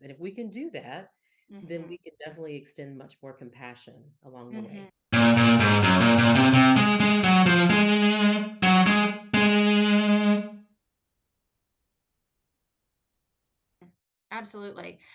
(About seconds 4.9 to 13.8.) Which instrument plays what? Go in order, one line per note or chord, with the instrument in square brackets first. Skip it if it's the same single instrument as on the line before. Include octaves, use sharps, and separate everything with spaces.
[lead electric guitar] A#2
A#2
G#2
F#2
A#2
A#2
C3
C3
G#3
G#3
F#3
F3
G#3
F#3
G#3
G#3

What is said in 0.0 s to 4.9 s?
And if we can do that, then Mhm. we can definitely extend much more compassion along the way.